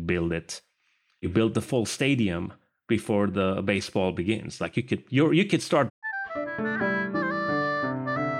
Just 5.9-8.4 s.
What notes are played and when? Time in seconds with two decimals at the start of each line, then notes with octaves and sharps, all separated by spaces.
6.04 A5
6.12 G5
6.29 E5
6.35 D4
6.46 E4
6.58 A3
6.63 D4
6.76 G4
6.80 G3 E4
7.14 E3 D5
7.22 C5
7.31 D5
7.48 D3
7.83 C3
8.06 D5
8.16 D3 E5